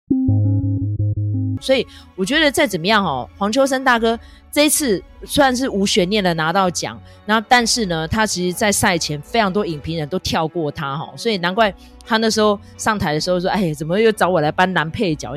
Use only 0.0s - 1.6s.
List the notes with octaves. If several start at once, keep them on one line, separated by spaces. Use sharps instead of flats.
C4
G#2
C#4
G#2
G#2
G#2
G#2
C4